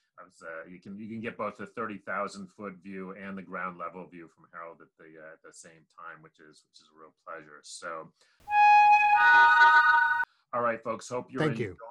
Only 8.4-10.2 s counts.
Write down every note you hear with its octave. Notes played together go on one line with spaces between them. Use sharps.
G#5
A#5 D#6 F#6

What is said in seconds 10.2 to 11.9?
all right, folks. Hope you're Thank enjoying.